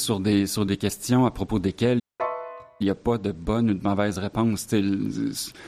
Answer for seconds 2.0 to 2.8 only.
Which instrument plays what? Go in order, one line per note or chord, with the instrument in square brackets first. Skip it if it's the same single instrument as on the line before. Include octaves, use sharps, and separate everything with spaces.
[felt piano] B4 D#5 E5 A5 C6 C#6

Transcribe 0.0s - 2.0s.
sur des sur des questions à propos desquelles